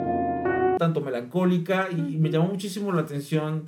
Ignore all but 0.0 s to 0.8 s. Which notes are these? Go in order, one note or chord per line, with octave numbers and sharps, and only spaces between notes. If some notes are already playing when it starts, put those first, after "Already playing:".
Already playing: F2 C#3 F#3 A#3 D#4 F4
F#4 F#5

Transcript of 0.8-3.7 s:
tanto melancólica, y me llamó muchísimo la atención.